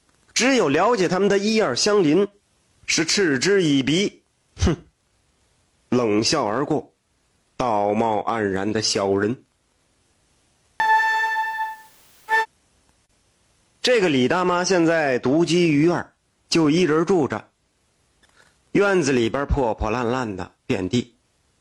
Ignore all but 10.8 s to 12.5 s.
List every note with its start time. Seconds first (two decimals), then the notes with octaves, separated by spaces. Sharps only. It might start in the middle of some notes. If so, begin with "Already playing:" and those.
Already playing: A5
12.30 A5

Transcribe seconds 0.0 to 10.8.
只有了解他们的一二相邻，是嗤之以鼻，哼，冷笑而过，道貌岸然的小人。